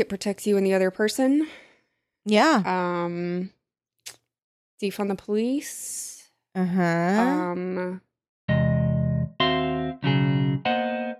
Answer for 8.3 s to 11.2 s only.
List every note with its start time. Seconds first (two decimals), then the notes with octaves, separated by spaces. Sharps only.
8.49 E2 C3 G#3 D#5
9.40 D#2 C4 F#4 E5 F5 C6
10.03 B1 C#3 F#3 G#4
10.65 A#3 B3 C5 D#5 F#5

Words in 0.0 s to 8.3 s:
It protects you and the other person. yeah Um, defund the police. uh-huh Um,